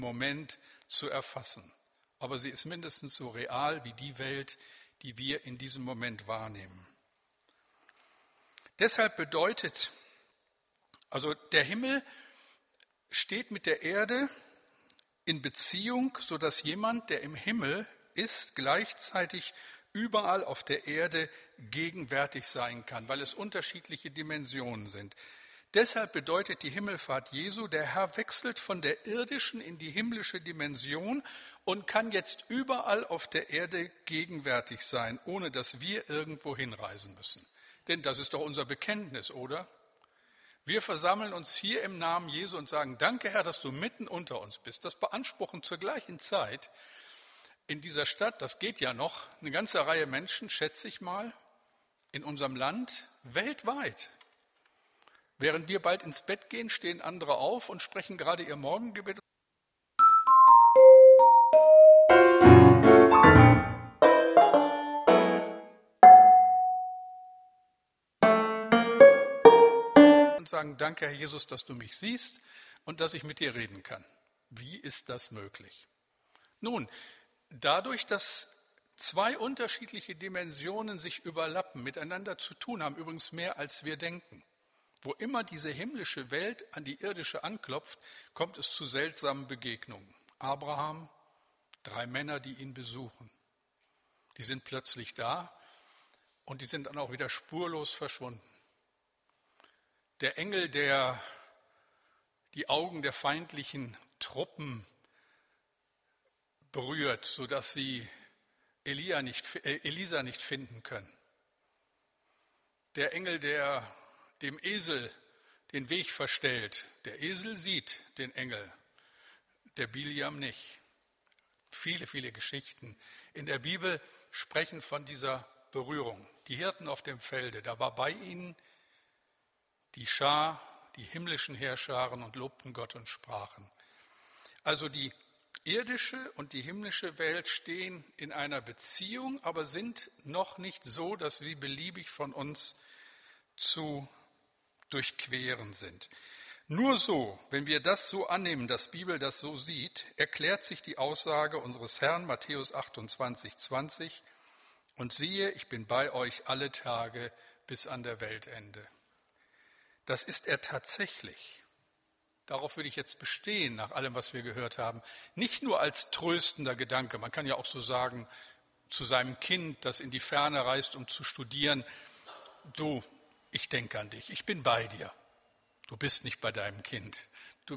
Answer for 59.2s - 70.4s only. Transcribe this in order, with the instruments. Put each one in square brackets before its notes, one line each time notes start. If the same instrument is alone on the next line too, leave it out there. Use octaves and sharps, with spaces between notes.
[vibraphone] E6
C6
A#5
C5
A#5
D#5
[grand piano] F4 F#4 C5 F5 F#5
F#2 A#2 C#3 F4 F#4
A3 C#4 F4 F#4 A4
A5 C6 C#6 D#6
F#1 D#2 A4 F6 A6 B6
A#1 G5 C#7
[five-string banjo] E4 B4 C5 D#5
G#4 F5
D4
F#3 G#3 A3 B3 E4
[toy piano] F#5
[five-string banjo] A3
A#3
C#5
A#4
D4